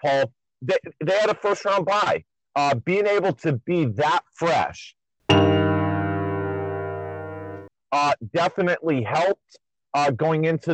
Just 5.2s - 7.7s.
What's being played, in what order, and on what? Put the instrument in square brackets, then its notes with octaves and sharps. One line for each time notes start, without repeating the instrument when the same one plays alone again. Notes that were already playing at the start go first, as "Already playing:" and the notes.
[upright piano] G2 D#3 F7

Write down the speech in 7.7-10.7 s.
uh, definitely helped uh, going into